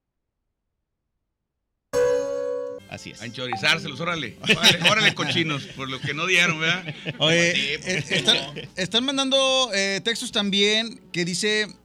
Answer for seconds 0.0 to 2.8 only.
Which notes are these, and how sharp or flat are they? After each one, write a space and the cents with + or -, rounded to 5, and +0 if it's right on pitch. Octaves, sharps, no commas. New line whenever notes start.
C#4 +10 B4 +0